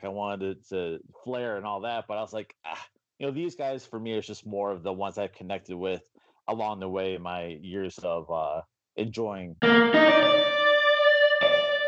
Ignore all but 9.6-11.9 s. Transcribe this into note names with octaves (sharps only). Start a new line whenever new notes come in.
A#3
D#4
D5
D5
D5